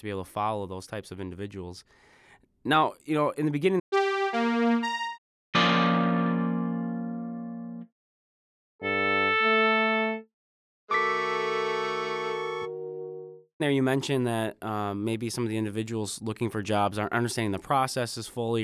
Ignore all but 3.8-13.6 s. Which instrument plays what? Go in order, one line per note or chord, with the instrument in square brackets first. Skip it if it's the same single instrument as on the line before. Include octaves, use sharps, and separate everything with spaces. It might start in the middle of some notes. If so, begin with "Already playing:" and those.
[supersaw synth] G4
A#3
A#5
[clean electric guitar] F3 A#3 C#4 F4 D5 D#5
[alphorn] G2 [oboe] A4
[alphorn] A3
[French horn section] D#3 F#4 A#4 [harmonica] A3 [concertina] A4 C#6 [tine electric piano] D6 B6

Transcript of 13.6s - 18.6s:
there, you mentioned that um, maybe some of the individuals looking for jobs aren't understanding the processes fully